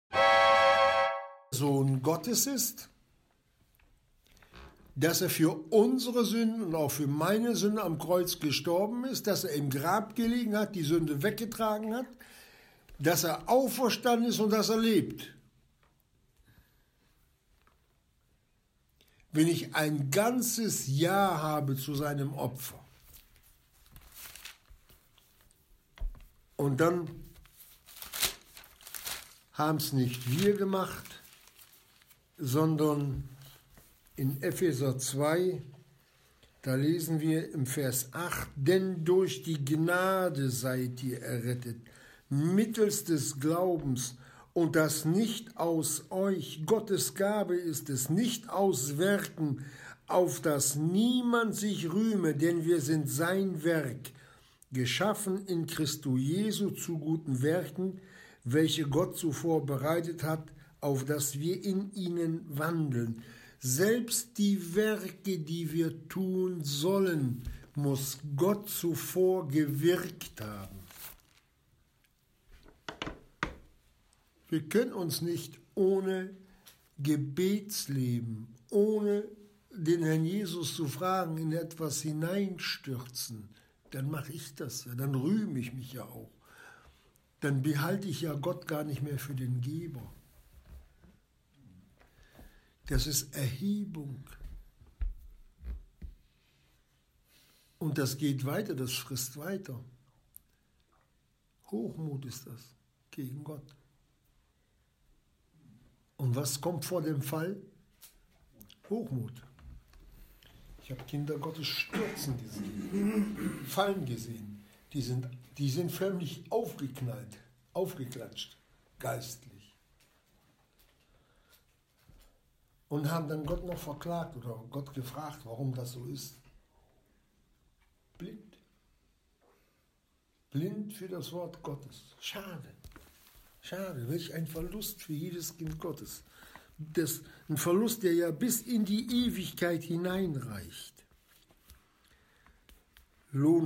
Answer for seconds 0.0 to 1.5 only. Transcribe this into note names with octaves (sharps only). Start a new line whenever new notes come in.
C#5 E5 G5 G#5 A#5 C#6